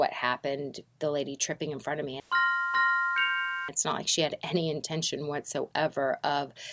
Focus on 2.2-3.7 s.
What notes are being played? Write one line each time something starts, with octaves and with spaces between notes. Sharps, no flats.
C6 F6 A#6
C6 F6 A#6
G6 C#7 F7